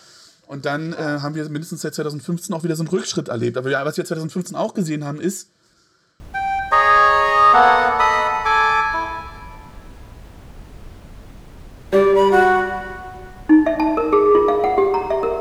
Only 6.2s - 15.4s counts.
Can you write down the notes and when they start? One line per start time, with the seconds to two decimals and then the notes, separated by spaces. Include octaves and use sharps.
6.34 G5
6.72 G#4 C#5 D#5 A#5
7.54 A#3 B3 A4 F#5
7.99 A4 D#5 B5 D#6
8.45 A4 G#5 D6
8.94 E4
11.93 G3 D5
12.15 B5
12.32 F#4
13.49 D#4
13.66 E5
13.80 A5
13.97 A#4
14.13 G#4
14.35 F4
14.48 F5
14.64 F#5
14.78 G4
14.94 A#5
15.10 E5
15.23 A#4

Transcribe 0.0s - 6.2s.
Und dann äh, haben wir mindestens seit 2015 auch wieder so einen Rückschritt erlebt. Aber ja, was wir 2015 auch gesehen haben, ist,